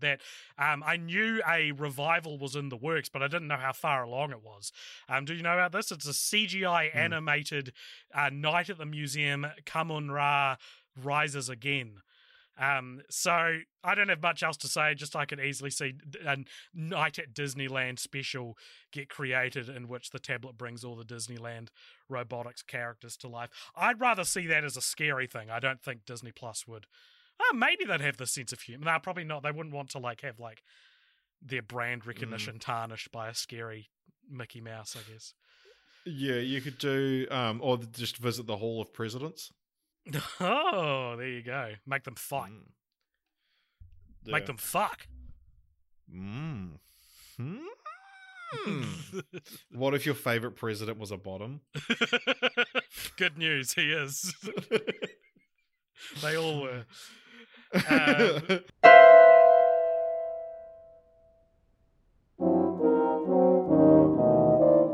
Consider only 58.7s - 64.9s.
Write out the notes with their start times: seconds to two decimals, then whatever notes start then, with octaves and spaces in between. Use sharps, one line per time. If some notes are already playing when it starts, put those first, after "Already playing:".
58.83 B4 C5 E5 F5
62.40 G2 F3 F#3 C4 E4
62.81 C4 D#4 A#4
63.26 F#3 C4
63.67 D#2 G#2 D#3 G3 C#4 D#4
64.16 D#2 B2 D#3 E3 A3 D#5
64.57 D#3 A#3 D#4 E4 C5 D5